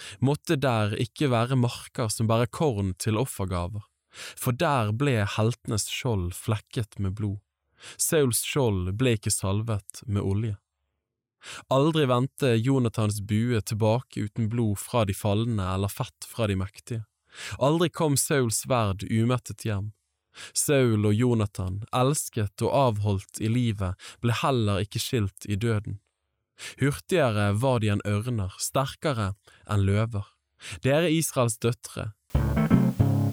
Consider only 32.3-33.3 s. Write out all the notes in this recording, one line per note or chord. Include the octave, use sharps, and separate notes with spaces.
C#2 A2
D#3 A3
C3 F#3 A3 C4
G#2 C#3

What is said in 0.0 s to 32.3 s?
måtte der ikke være marker som bærer korn til offergaver, for der ble heltenes skjold flekket med blod. Sauls skjold ble ikke salvet med olje. Aldri vendte Jonathans bue tilbake uten blod fra de falne eller fett fra de mektige. Aldri kom Sauls sverd umettet hjem. Saul og Jonathan, elsket og avholdt i livet, ble heller ikke skilt i døden. Hurtigere var de enn ørner, sterkere enn løver. Dere Israels døtre,